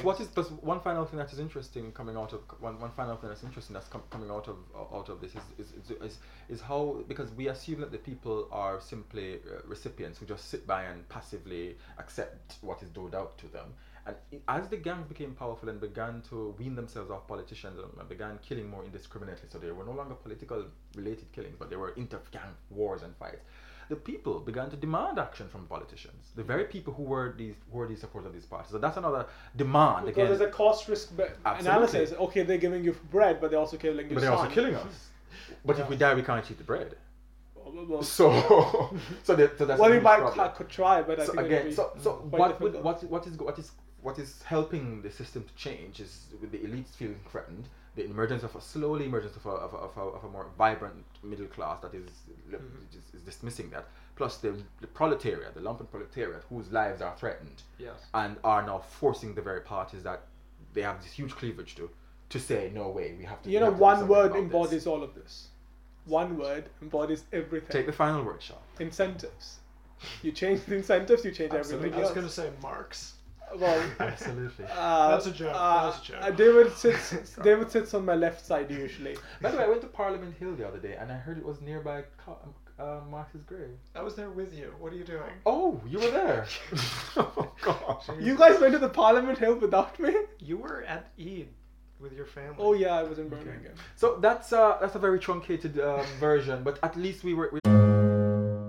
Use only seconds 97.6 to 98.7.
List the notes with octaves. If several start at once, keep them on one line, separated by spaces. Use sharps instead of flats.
G#2